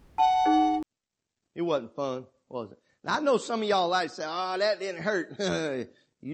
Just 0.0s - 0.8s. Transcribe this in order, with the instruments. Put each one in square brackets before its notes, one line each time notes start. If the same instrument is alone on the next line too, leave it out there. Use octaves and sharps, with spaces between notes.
[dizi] F#5 [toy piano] A5
[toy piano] D#4 G#4 C5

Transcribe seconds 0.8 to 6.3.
It wasn't fun, was it? Now I know some of y'all like to say, oh, that didn't hurt. you